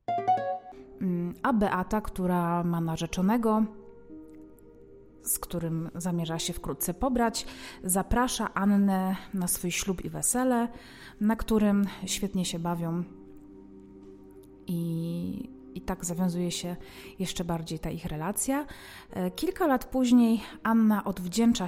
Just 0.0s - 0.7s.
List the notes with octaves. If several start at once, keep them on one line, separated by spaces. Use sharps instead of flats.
F5
G4
F#5
C#5